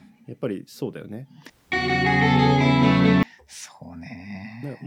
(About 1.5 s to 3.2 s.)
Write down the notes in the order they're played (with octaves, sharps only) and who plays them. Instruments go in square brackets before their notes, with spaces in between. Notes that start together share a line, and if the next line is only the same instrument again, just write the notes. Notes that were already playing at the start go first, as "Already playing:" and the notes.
[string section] E2 C#3 F#3 B3 [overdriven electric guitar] F#4
[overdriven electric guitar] F#4
G#4
A4
G#4
E4
A3
A3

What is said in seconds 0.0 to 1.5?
やっぱりそうだよね。